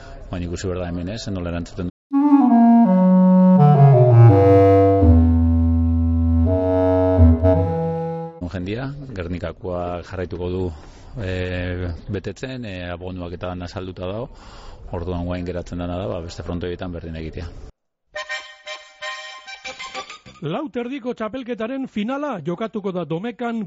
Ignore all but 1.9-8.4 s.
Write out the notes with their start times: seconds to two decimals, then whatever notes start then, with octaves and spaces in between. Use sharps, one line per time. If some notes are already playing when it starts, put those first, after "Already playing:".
2.13 C#4
2.22 D4
2.31 C#4
2.41 B3
2.49 A#3
2.85 F#3
3.58 D3
3.76 C#3
3.93 B2
4.11 A#2
4.29 G2
5.02 E2
6.46 F#2
7.18 E2
7.43 F#2
7.55 E3